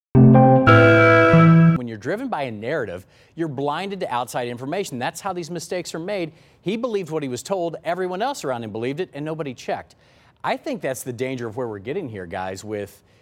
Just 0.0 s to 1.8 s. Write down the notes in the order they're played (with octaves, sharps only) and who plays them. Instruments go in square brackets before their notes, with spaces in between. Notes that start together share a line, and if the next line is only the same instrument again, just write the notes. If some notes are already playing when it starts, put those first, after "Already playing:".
[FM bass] C3 [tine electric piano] A3 C4 G4
[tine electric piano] C5 G5
[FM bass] A2 [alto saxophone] E4 [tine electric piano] B4 E6 F6
[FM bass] E3 [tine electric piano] E6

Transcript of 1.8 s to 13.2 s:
When you're driven by a narrative, you're blinded to outside information. That's how these mistakes are made. He believed what he was told, everyone else around him believed it, and nobody checked. I think that's the danger of where we're getting here, guys, with